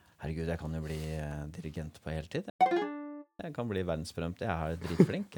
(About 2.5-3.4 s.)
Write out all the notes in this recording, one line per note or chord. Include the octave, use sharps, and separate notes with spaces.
F#5
C5
F4
G#4
D4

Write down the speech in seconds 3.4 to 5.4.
Jeg kan bli verdensberømt. Jeg er dritflink.